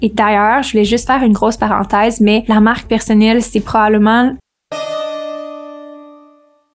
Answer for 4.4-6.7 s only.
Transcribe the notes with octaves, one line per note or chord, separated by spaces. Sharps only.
D4 D#5